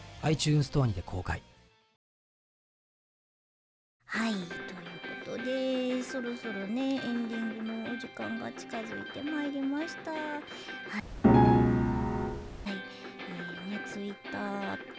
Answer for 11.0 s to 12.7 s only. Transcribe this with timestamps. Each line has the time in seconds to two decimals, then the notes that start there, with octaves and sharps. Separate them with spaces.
11.24 C#2 B2 F#3
11.34 G#5
11.45 G#5